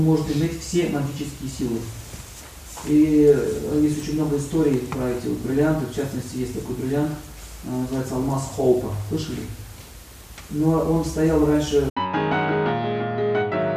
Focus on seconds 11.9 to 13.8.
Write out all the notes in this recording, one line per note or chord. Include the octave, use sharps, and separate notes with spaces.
F#2 B5
D#3 G#3 G#5
F#2 F#5
D#3 G#3
A#2
G#3
A#2
G#3
G#2 F#5
D#3 F#3 E5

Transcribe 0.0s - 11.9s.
может иметь все магические силы. И есть очень много историй про эти вот бриллианты, в частности, есть такой бриллиант, называется алмаз Хоупа. Слышали? Но он стоял раньше